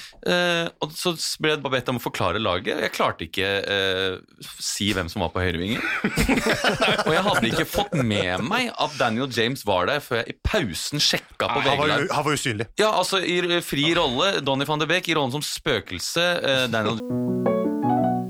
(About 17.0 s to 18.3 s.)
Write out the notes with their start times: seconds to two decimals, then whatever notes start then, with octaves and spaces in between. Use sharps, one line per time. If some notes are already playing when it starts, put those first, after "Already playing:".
Already playing: B3
17.10 B2
17.27 F#3
17.45 A3 C#5
17.64 D4
17.82 B2 G#5
17.89 F#5
17.97 E5
18.01 F#3 F#5